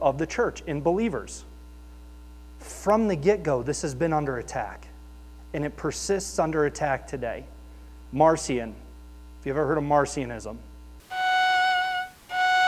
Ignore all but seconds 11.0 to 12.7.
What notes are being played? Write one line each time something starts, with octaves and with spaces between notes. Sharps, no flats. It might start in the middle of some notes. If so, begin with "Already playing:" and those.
F#5
F#5